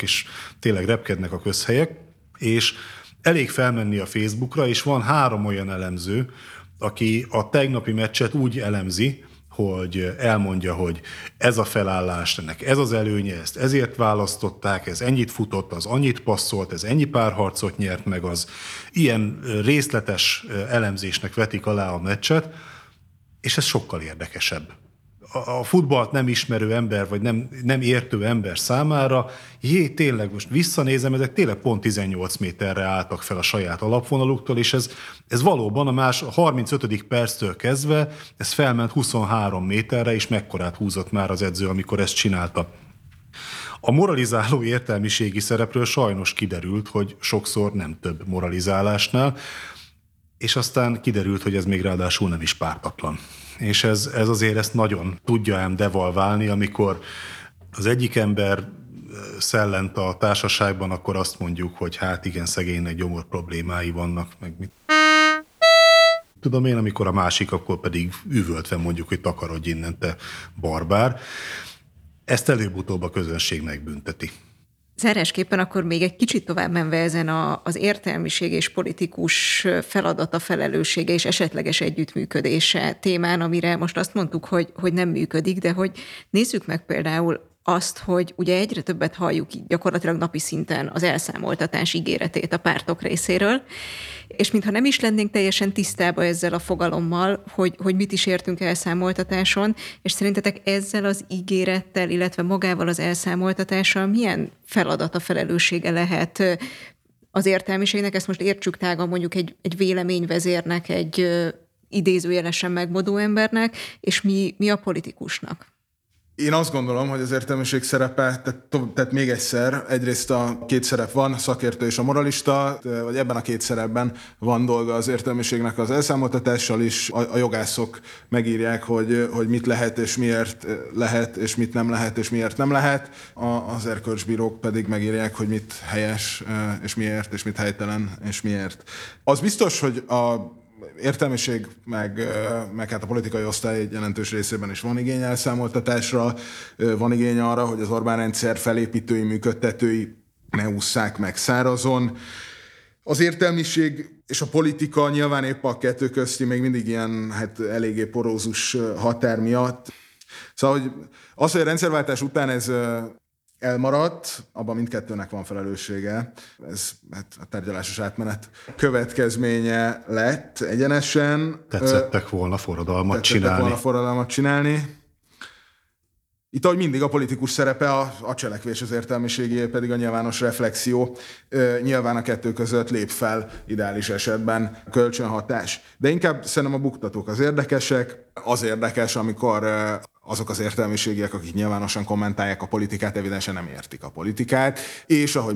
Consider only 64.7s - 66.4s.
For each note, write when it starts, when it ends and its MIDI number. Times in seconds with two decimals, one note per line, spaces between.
64.90 65.34 63
65.62 66.13 76